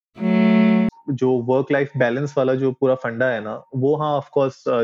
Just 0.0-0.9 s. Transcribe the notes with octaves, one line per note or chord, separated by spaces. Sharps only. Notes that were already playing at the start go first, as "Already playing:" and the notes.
F#3 A3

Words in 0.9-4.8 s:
जो वर्क लाइफ बैलेंस वाला जो पूरा फंडा है ना वो हाँ ऑफ़ कोर्स uh,